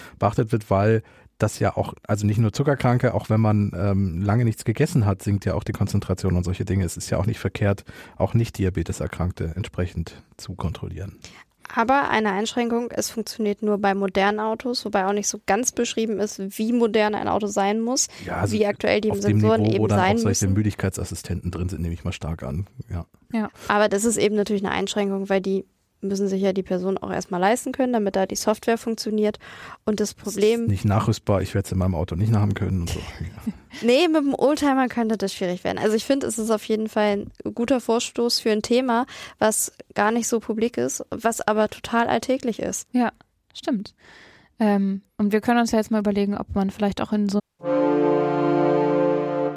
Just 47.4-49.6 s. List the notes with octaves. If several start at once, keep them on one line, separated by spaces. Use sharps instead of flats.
D3 F3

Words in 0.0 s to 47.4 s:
beachtet wird, weil das ja auch, also nicht nur Zuckerkranke, auch wenn man ähm, lange nichts gegessen hat, sinkt ja auch die Konzentration und solche Dinge. Es ist ja auch nicht verkehrt, auch nicht Diabeteserkrankte entsprechend zu kontrollieren. Aber eine Einschränkung, es funktioniert nur bei modernen Autos, wobei auch nicht so ganz beschrieben ist, wie modern ein Auto sein muss, Ja, also wie aktuell die Sensoren Niveau, wo eben dann sein auch solche müssen. Müdigkeitsassistenten drin sind, nehme ich mal stark an. Ja. ja. Aber das ist eben natürlich eine Einschränkung, weil die müssen sich ja die Person auch erstmal leisten können, damit da die Software funktioniert. Und das Problem, Nicht nachrüstbar, ich werde es in meinem Auto nicht nachhaben können und so. Nee, mit dem Oldtimer könnte das schwierig werden. Also ich finde, es ist auf jeden Fall ein guter Vorstoß für ein Thema, was gar nicht so publik ist, was aber total alltäglich ist. Ja, stimmt. Ähm, und wir können uns ja jetzt mal überlegen, ob man vielleicht auch in so